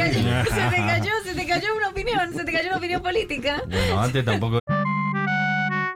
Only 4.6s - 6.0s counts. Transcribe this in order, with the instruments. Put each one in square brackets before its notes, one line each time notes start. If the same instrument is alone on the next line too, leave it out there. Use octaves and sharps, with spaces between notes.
[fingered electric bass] D3 G3 G#3 [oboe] D5
[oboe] C6
G4
F#5
F#4